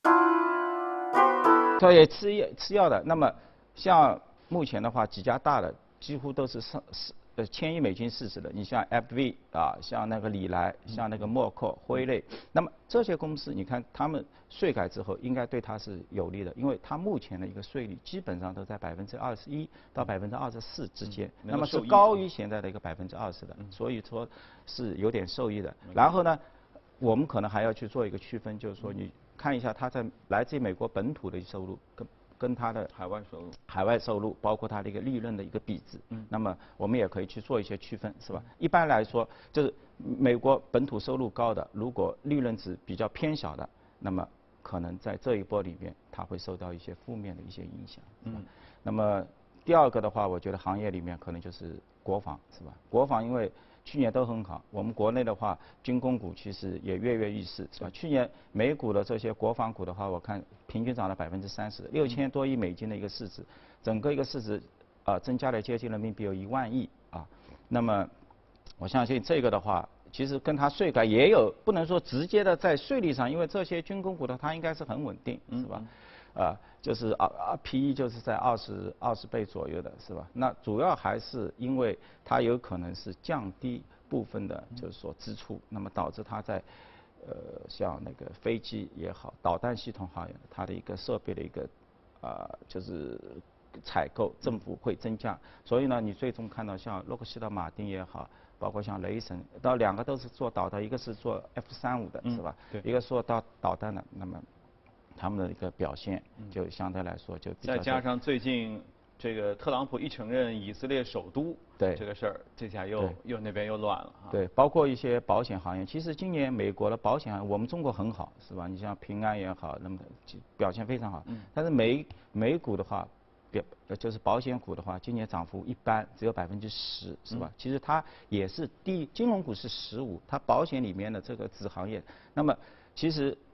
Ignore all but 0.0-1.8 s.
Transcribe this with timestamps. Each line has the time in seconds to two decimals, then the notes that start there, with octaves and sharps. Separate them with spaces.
0.04 D4 E4 F4 F#5
1.13 B3 F#4 G4 C5
1.44 B3 E4 A4 B5